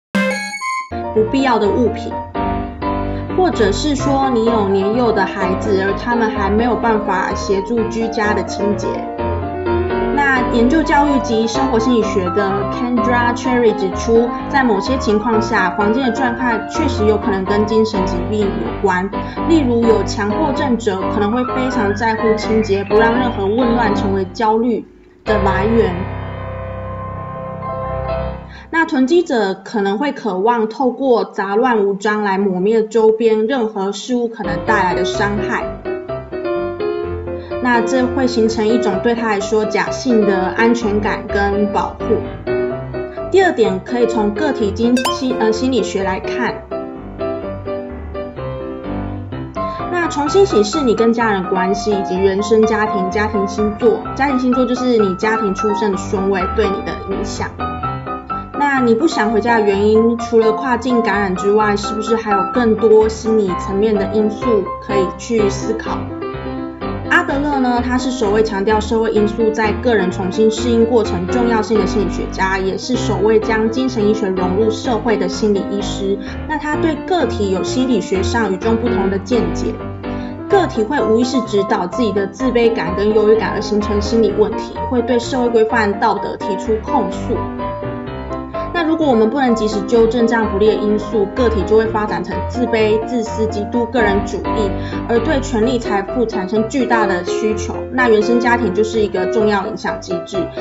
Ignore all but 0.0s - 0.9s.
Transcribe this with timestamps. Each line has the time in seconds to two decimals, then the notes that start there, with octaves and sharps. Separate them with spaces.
0.15 G3 C5
0.31 G#5 C#7
0.61 C6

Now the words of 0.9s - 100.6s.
不必要的物品，或者是说你有年幼的孩子，而他们还没有办法协助居家的清洁。研究教育及生活心理学的 Kendra Cherry 指出，在某些情况下，房间的状态确实有可能跟精神疾病有关。例如，有强迫症者可能会非常在乎清洁，不让任何混乱成为焦虑的来源。那囤积者可能会渴望透过杂乱无章来抹灭周边任何事物可能带来的伤害。那这会形成一种对他来说假性的安全感跟保护。第二点，可以从个体经心呃心理学来看。那重新审视你跟家人关系以及原生家庭、家庭星座、家庭星座就是你家庭出生的顺位对你的影响。那你不想回家的原因，除了跨境感染之外，是不是还有更多心理层面的因素可以去思考？阿德勒呢，他是首位强调社会因素在个人重新适应过程重要性的心理学家，也是首位将精神医学融入社会的心理医师。那他对个体有心理学上与众不同的见解，个体会无意识指导自己的自卑感跟忧郁感而形成心理问题，会对社会规范道德提出控诉。如果我们不能及时纠正这样不利的因素，个体就会发展成自卑、自私、极度个人主义，而对权力、财富产生巨大的需求。那原生家庭就是一个重要影响机制。